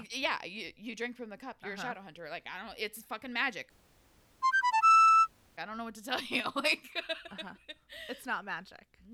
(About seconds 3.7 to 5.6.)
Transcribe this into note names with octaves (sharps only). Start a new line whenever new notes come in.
C6
G6
B5
A5
E6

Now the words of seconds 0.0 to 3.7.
Ex- Yeah, you, you drink from the cup. You're Uh-huh. a shadow hunter. Like I don't. It's fucking magic.